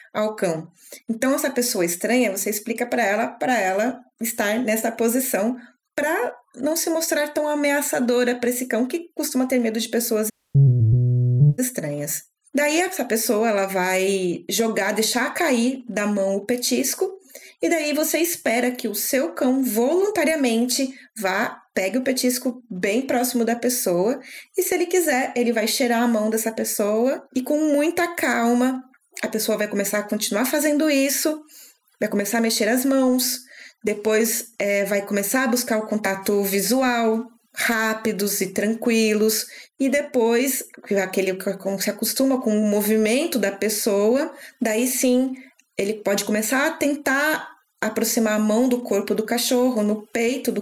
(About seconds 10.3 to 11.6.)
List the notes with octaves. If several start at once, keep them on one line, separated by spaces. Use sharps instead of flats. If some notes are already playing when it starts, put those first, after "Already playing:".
C#3
B2
A2
B2
D3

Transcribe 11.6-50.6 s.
estranhas. Daí essa pessoa ela vai jogar, deixar cair da mão o petisco e daí você espera que o seu cão voluntariamente vá, pegue o petisco bem próximo da pessoa e se ele quiser, ele vai cheirar a mão dessa pessoa e com muita calma a pessoa vai começar a continuar fazendo isso, vai começar a mexer as mãos, depois é, vai começar a buscar o contato visual, rápidos e tranquilos, e depois, aquele como se acostuma com o movimento da pessoa, daí sim ele pode começar a tentar aproximar a mão do corpo do cachorro, no peito do